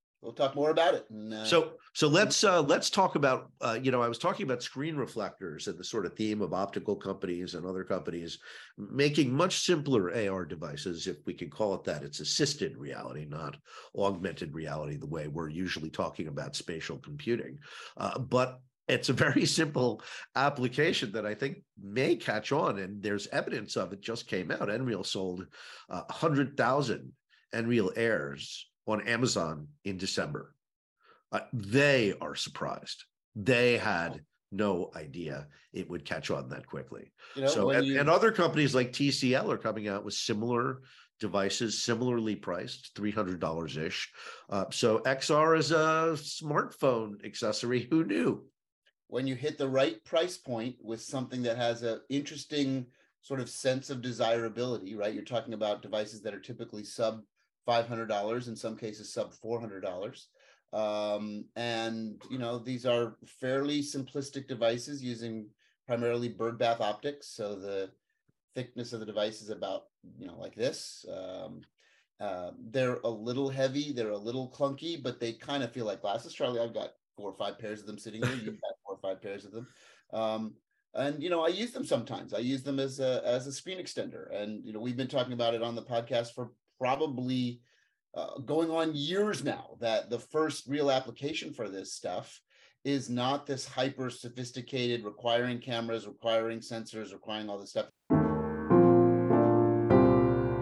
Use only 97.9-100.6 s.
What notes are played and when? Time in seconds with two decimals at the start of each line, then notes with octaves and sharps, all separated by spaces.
98.10 D#2 D#3 A3
98.70 A#2 F3 C4
99.30 A#2 A3 D4
99.90 C2 A#2 G3 C4 G4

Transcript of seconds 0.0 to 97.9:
we'll talk more about it. And, uh, so so let's uh, let's talk about uh, you know I was talking about screen reflectors and the sort of theme of optical companies and other companies making much simpler AR devices, if we can call it that. It's assisted reality, not augmented reality, the way we're usually talking about spatial computing. Uh, but it's a very simple application that I think may catch on, and there's evidence of it. Just came out. Nreal sold uh, 100,000 Nreal Airs on Amazon in December. Uh, they are surprised. They had no idea it would catch on that quickly. You know, so, and, you... and, other companies like TCL are coming out with similar devices, similarly priced, $300 ish. Uh, so, XR is a smartphone accessory. Who knew? When you hit the right price point with something that has an interesting sort of sense of desirability, right? You're talking about devices that are typically sub $500 in some cases sub $400 um, and you know these are fairly simplistic devices using primarily bird bath optics. So the thickness of the device is about you know like this. Um, uh, they're a little heavy they're a little clunky but they kind of feel like glasses. Charlie i've got four or five pairs of them sitting here. you've got four or five pairs of them. Um, and you know i use them sometimes. I use them as a as a screen extender. And you know we've been talking about it on the podcast for probably uh, going on years now that the first real application for this stuff is not this hyper sophisticated requiring cameras requiring sensors requiring all this stuff.